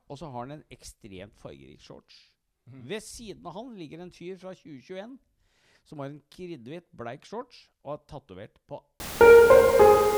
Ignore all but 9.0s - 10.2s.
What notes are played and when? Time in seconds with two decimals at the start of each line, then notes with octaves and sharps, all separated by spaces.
9.21 A#4
9.50 C5
9.79 G#4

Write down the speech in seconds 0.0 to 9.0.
Og så har han en ekstremt fargerik shorts. Ved siden av han ligger en fyr fra 2021 som har en kridhvit, bleik shorts og har tatovert på